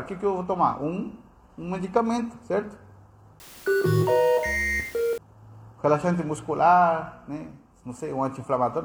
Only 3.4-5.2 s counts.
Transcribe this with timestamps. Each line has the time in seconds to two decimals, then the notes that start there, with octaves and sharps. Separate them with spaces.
3.66 G4 F#6
3.84 A2 D#3 F#4
4.07 B4 D#5 A#5
4.43 C#2 A#6 C7
4.95 A#4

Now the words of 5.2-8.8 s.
Relaxante muscular, né? Não sei, um anti-inflamatório.